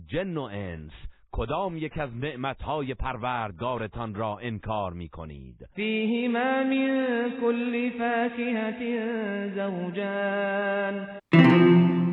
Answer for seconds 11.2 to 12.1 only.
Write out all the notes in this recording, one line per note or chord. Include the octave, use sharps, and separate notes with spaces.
E3
C4
C3
F3